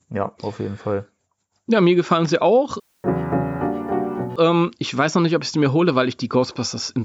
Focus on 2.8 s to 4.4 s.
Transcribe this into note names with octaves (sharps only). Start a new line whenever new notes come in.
E2 C#3 F#3
E2 C#3 F#3
G3 A#3 D4 F#4
G3 A#3 D4 F#4
B2 F#3